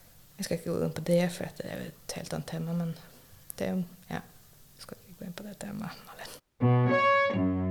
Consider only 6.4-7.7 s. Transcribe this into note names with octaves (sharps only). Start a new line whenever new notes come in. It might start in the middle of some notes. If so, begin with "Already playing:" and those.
B2
C#5
F#2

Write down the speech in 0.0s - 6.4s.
jeg skal ikke gå inn på det, for det er jo et helt annet tema, men det er jo Ja, jeg skal ikke gå inn på det temaet.